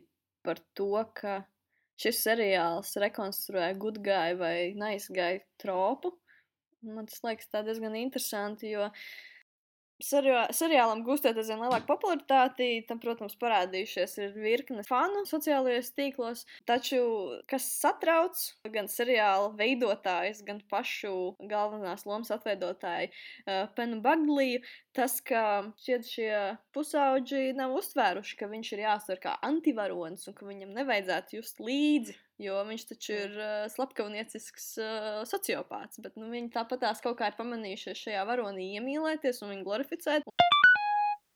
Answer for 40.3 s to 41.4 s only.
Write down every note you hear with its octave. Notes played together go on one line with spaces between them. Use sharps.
F5
D6
F#6
G#5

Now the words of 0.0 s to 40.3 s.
par to, ka šis seriāls rekonstruē gudgāju vai naizgāju tropu. Man tas liekas diezgan interesanti, jo seriā- seriālam gūstot aizvien lielāku popularitāti, tam, protams, parādījušies ir virkne fanu sociālajos tīklos. Taču, kas satrauc gan seriāla veidotājus, gan pašu galvenās lomas atveidotāju uh, Penu Bagliju, tas, ka šie, šie pusauģi nav uztvēruši, ka viņš ir jāsver kā antivaronis un ka viņam nevajadzētu just līdzi. Jo viņš taču ir uh, slepkavniecisks uh, sociopāts, bet nu, viņi tāpat tās kaut kā ir pamanījušies šajā varonī iemīlēties un viņu glorificēt.